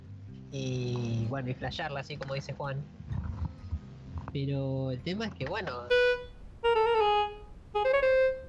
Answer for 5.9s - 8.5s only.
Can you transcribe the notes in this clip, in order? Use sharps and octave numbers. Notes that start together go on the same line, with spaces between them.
B4
A#4
A4
A#4
A4
G#4
G#4
C5
C#5
C5